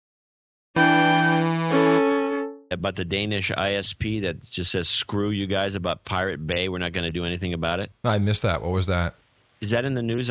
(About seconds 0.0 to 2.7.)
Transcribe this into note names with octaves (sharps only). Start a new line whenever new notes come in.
E3 D4 G5
C#4 A4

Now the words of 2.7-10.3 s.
about the Danish ISP that just says "screw you guys" about Pirate Bay. We're not going to do anything about it. I missed that. What was that? Is that in the news